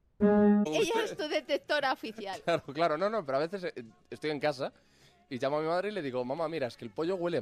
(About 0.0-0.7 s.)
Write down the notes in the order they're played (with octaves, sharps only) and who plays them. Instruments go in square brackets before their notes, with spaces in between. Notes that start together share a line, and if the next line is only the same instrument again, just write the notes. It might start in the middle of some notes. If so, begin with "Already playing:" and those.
[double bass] G#3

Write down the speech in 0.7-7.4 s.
Ella, ella Usted- es tu detectora oficial. Claro, claro, no, no, pero a veces eh, estoy en casa y llamo a mi madre y le digo, mamá, mira, es que el pollo huele